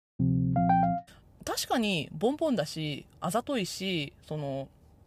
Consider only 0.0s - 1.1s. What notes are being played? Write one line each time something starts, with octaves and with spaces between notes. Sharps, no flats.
D2 C3 F3 C4
C2 A#2 F3 C4 F5
G5
F5